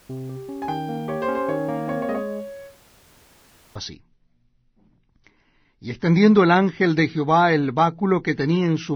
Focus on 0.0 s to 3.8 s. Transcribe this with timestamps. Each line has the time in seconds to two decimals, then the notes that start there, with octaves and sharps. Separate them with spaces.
0.09 C3
0.29 G4
0.49 C#4
0.62 G#5
0.68 D#3 G5
0.89 A#3
1.08 G4 C#5
1.22 C5
1.28 C#4
1.35 C5
1.48 D#3 C#5
1.69 A#3
1.88 C4 C#5
2.02 C#5
2.09 G#3 D#5
2.15 C#5